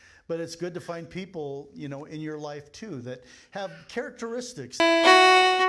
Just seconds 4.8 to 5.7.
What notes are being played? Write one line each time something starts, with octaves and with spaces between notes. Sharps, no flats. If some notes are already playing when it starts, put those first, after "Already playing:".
Already playing: E4
F#4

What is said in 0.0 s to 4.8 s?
But it's good to find people, you know, in your life too that have characteristics